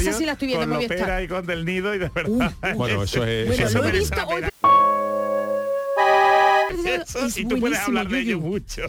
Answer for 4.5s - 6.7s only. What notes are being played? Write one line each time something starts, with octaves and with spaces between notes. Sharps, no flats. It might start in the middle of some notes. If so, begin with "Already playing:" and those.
G#2 C#5 C#6
G4 D#5 G#5 B5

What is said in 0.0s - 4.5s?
esa sí la estoy viendo, Con Lopera y con Del Nido y de verdad. Bueno, eso es- Bueno, eso lo he merece visto la hoy pena.